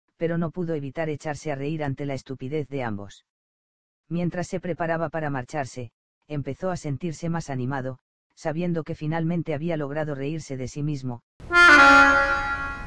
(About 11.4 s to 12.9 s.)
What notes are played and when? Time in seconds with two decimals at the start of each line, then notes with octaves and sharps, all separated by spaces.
11.53 F4
11.69 D4
11.78 C#4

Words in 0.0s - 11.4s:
pero no pudo evitar echarse a reír ante la estupidez de ambos. Mientras se preparaba para marcharse, empezó a sentirse más animado, sabiendo que finalmente había logrado reírse de sí mismo,